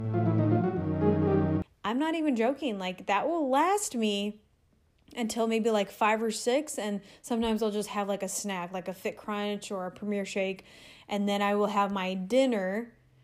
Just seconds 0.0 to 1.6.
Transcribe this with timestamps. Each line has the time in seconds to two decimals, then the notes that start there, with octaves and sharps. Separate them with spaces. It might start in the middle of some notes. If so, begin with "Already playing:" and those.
Already playing: A2
0.14 F3 F4
0.26 E3 E4
0.38 D#3 D#4
0.51 F3 F4
0.64 F#3 F#4
0.76 F#2 D#3
1.01 G#3 G#4
1.22 G#4
1.27 G3 G4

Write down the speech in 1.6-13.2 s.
I'm not even joking like that will last me until maybe like five or six and sometimes i'll just have like a snack like a fit crunch or a premier shake and then i will have my dinner